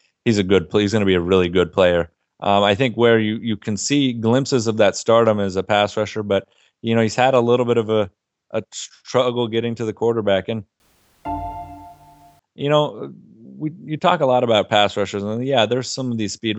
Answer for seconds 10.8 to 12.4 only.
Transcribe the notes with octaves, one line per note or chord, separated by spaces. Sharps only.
G1 F2 D3 F5 A5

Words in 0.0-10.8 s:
he's a good He's going to be a really good player. Um, I think where you you can see glimpses of that stardom as a pass rusher, but you know he's had a little bit of a a struggle getting to the quarterback, and